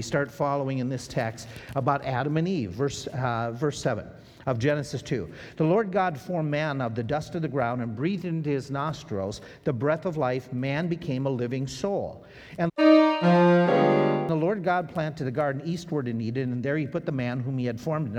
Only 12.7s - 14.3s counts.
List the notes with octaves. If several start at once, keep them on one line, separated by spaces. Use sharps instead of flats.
D#4 D5
F3
D3 G3 G#3 B3 F4 C#5